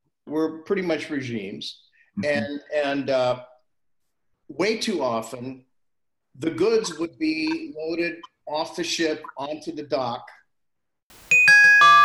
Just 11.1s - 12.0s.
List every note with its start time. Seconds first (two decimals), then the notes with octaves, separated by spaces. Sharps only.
11.31 D#7
11.48 G#6
11.64 G#6
11.81 D6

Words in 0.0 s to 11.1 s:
were pretty much regimes, mm-hmm. and and uh, way too often the goods would be loaded off the ship onto the dock